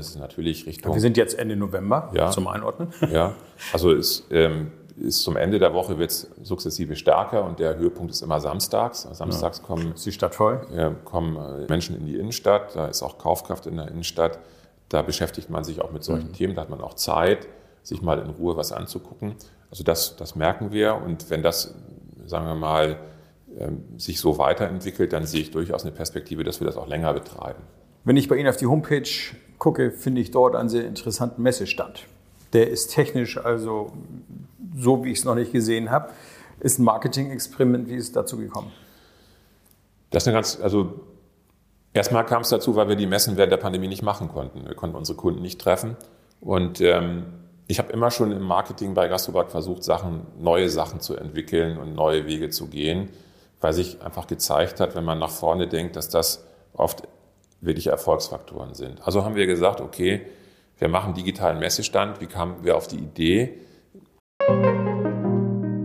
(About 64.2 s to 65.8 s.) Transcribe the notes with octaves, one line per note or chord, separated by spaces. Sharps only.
C#5
A#2 G3 C5
C5
A#4
G#4
D#4
A#2 G3 F4
D#4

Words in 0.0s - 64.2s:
Das ist natürlich Richtung. Wir sind jetzt Ende November Ja. zum Einordnen. ja, also es ähm, ist zum Ende der Woche wird es sukzessive stärker und der Höhepunkt ist immer samstags. Samstags kommen Ist die Stadt voll? kommen äh, Menschen in die Innenstadt, da ist auch Kaufkraft in der Innenstadt, da beschäftigt man sich auch mit solchen Themen, da hat man auch Zeit, sich mal in Ruhe was anzugucken. Also das, das merken wir und wenn das, sagen wir mal, ähm, sich so weiterentwickelt, dann sehe ich durchaus eine Perspektive, dass wir das auch länger betreiben. Wenn ich bei Ihnen auf die Homepage gucke, finde ich dort einen sehr interessanten Messestand. Der ist technisch also so, wie ich es noch nicht gesehen habe. Ist ein Marketing-Experiment. Wie ist es dazu gekommen? Das ist eine ganz, also erstmal kam es dazu, weil wir die Messen während der Pandemie nicht machen konnten. Wir konnten unsere Kunden nicht treffen. Und ähm, ich habe immer schon im Marketing bei Gastrobag versucht, Sachen, neue Sachen zu entwickeln und neue Wege zu gehen, weil sich einfach gezeigt hat, wenn man nach vorne denkt, dass das oft wirklich Erfolgsfaktoren sind. Also haben wir gesagt, okay, wir machen digitalen Messestand. Wie kamen wir auf die Idee?